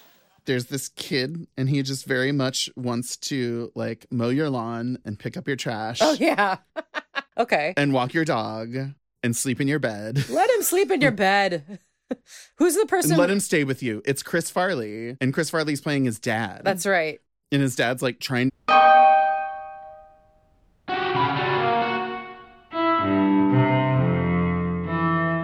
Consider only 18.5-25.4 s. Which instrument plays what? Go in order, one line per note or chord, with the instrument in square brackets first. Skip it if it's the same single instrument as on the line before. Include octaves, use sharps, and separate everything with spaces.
[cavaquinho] D#5 G5 C#6
[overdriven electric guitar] F#4 G4
C#3 B5
G3 F#4
A#3
F#4
[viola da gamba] E4
G2
C3
F2
E3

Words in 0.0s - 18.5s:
There's this kid, and he just very much wants to like mow your lawn and pick up your trash Oh, yeah. okay. and walk your dog and sleep in your bed. Let him sleep in your bed. Who's the person? And let him stay with you. It's Chris Farley, and Chris Farley's playing his dad. That's right. and his dad's like trying